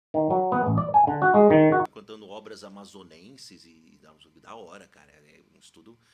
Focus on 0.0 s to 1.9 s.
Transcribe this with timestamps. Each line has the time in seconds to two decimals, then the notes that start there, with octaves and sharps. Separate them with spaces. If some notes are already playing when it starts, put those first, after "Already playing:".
0.14 D#3
0.30 F#3
0.52 B3
0.66 A1
0.78 D5
0.94 G#5
1.07 D3
1.22 F#4
1.34 G#3
1.50 D#3
1.72 F#4